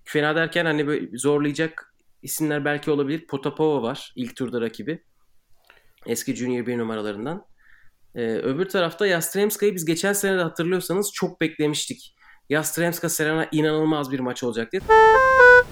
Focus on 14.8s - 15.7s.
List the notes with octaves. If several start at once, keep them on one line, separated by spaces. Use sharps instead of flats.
A4
C5
B4